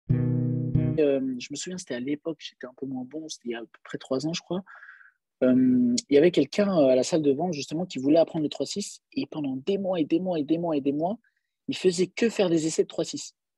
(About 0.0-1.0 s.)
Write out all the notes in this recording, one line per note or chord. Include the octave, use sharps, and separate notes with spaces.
B2 D#3
B2 D#3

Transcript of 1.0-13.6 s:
je me souviens, c'était à l'époque, j'étais un peu moins bon, c'était il y a à peu près trois ans, je crois. Euh, il y avait quelqu'un euh, à la salle de vente justement qui voulait apprendre le 3-6 et pendant des mois et des mois et des mois et des mois, il faisait que faire des essais de 3-6.